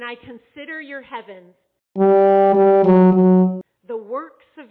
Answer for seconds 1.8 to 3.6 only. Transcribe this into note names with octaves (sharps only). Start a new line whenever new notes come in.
G3
G3
F#3
F#3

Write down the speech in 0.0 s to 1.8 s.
I consider your heavens,